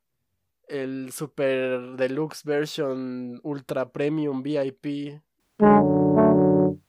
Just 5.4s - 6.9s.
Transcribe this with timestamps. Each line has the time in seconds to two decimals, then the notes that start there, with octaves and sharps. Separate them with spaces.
5.61 F#2 D3 F#3 G#3
6.16 A3